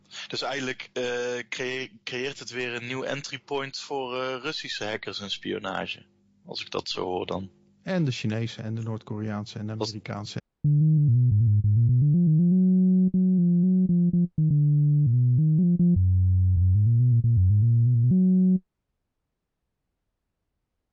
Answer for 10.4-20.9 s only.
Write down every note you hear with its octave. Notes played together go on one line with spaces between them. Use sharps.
D3
D#3
D3
A#2
B2
G#2
A#2
G#2
G#2
A#2
B2
D3
F3
D#3
F3
F#3
F#3
F3
F#3
F3
F3
D#3
D3
A#2
B2
D#3
F#3
F3
F3
F#2
F2
F#2
G#2
A#2
B2
A#2
A#2
F#2
G#2
A#2
B2
A#2
B2
F#3